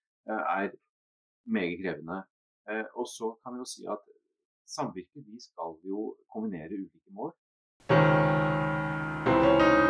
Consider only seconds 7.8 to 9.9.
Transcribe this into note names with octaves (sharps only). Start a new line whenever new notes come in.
C#2 C3 D#3 C#4
C#2 C3 E3 C4
C#4
D#4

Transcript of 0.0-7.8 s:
eh, er meget krevende. Eh, og så kan vi jo si at samvirket skal jo kombinere ulike mål.